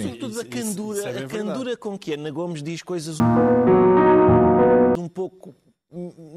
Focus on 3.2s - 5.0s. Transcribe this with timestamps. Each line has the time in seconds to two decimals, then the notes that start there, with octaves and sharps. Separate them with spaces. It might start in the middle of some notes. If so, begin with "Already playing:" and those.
Already playing: A#2 D#4
3.36 B3
3.67 F#3
3.97 D#4
4.28 A#2
4.58 B3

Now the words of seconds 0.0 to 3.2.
sobretudo da Isso- isso- candura, isso é a candura com que Ana Gomes diz coisas